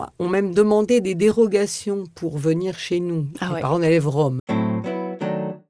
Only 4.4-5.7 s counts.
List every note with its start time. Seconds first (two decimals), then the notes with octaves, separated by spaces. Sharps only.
4.49 A2 F#3 A3 C4 E4
4.84 F#3 B3 E4
5.21 D#3 F#3 A3 D4